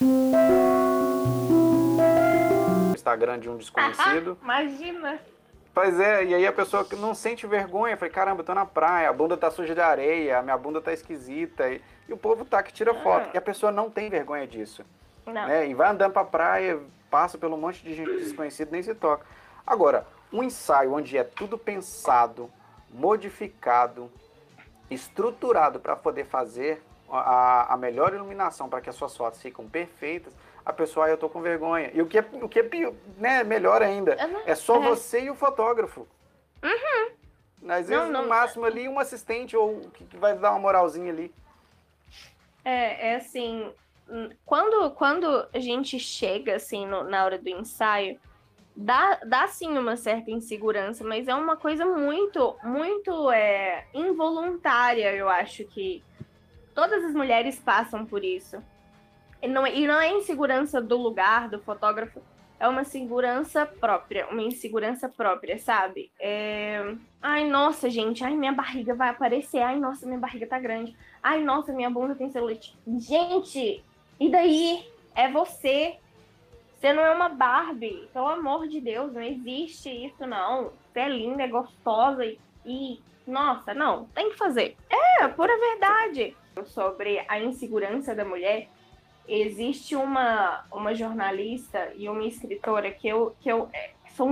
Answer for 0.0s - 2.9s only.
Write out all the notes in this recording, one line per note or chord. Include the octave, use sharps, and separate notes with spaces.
C4
E5
F#4
C#4
B2
E4
C#4
E5
F5
F4
G4
F#3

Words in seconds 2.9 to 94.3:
Instagram de um desconhecido. Imagina. Pois é, e aí a pessoa que não sente vergonha, fala, caramba, eu tô na praia, a bunda tá suja de areia, a minha bunda tá esquisita, e, e o povo tá que tira foto. E a pessoa não tem vergonha disso, Não. né? E vai andando pra praia, passa pelo monte de gente desconhecida, nem se toca. Agora, um ensaio onde é tudo pensado, modificado, estruturado para poder fazer a, a melhor iluminação para que as suas fotos fiquem perfeitas, a pessoa, ah, eu tô com vergonha. E o que é, o que é pior, né, melhor ainda, não- é só é. você e o fotógrafo. Às vezes, Não, não. no máximo ali, um assistente ou que, que vai dar uma moralzinha ali. É, é assim, hum, quando, quando a gente chega assim no- na hora do ensaio, dá, dá sim uma certa insegurança, mas é uma coisa muito, muito é, involuntária, eu acho que todas as mulheres passam por isso. E não, é- e não é insegurança do lugar, do fotógrafo, é uma segurança própria, uma insegurança própria, sabe? É... Ai, nossa, gente, ai, minha barriga vai aparecer, ai, nossa, minha barriga tá grande. Ai, nossa, minha bunda tem celulite. Gente, e daí? É você. Você não é uma Barbie. Pelo amor de Deus, não existe isso, não. Você é linda, é gostosa e. e- nossa, não, tem que fazer. É, pura verdade. Sobre a insegurança da mulher, existe uma, uma jornalista e uma escritora que eu. Que eu é, são